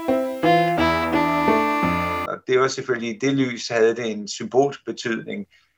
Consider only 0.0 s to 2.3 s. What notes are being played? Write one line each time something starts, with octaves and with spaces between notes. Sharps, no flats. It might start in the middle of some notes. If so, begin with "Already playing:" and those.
Already playing: E4
C4
E3 F4
E2 E4
D4 E4
A3
F2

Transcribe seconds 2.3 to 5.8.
Og det var selvfølgelig, i det lys havde det en symbolsk betydning,